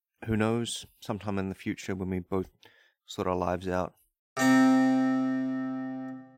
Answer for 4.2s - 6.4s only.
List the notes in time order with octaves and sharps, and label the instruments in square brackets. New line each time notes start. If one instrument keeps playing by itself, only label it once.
[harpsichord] C3 C4 A#5